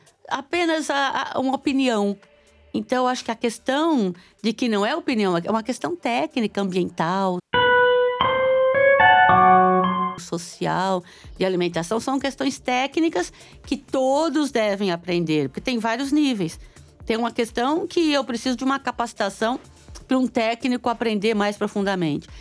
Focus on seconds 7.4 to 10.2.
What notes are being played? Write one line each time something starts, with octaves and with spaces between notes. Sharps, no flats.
B4
C5 C6
C#5
F#5 A5
F#3 F#5 C#6 D6
C6